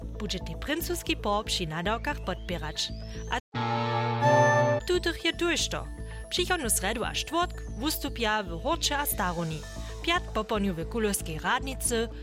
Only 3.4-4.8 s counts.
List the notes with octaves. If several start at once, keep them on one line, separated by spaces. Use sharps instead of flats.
A#2 A4 G#5
C3 D5 A5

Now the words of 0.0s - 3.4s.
Bude te princowski po przy nadawkach podpierać. A